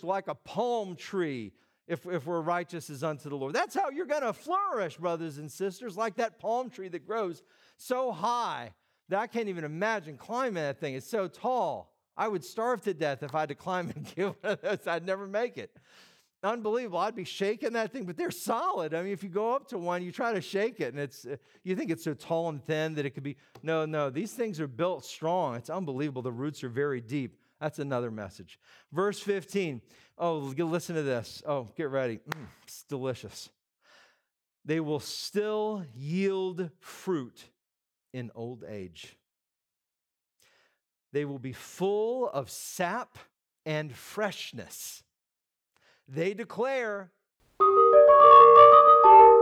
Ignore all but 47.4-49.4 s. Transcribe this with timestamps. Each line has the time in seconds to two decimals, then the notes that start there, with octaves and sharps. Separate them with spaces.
47.60 G4 D#6
47.77 A#4
47.93 D5
48.08 D5 C#6
48.20 A#4 D6
48.31 C#6
48.40 A#4
48.56 D5 D6
48.72 D5 D#6
48.87 A#4
49.04 G4 A5
49.19 A#4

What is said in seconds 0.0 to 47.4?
like a palm tree, if, if we're righteous as unto the Lord. That's how you're going to flourish, brothers and sisters, like that palm tree that grows so high that I can't even imagine climbing that thing. It's so tall. I would starve to death if I had to climb and get one of those. I'd never make it. Unbelievable. I'd be shaking that thing, but they're solid. I mean, if you go up to one, you try to shake it, and it's you think it's so tall and thin that it could be. No, no, these things are built strong. It's unbelievable. The roots are very deep. That's another message. Verse 15. Oh, listen to this. Oh, get ready. Mm, it's delicious. They will still yield fruit in old age. They will be full of sap and freshness. They declare,